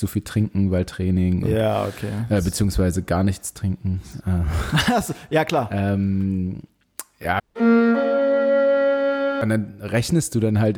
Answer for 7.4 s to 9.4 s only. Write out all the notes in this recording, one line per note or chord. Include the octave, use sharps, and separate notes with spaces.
A#3
C#4